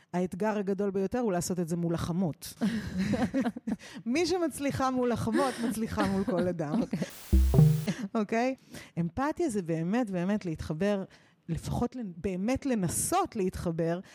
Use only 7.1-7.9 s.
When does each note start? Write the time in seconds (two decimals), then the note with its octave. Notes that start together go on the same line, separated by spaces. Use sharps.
7.33 C2
7.54 C3 D#3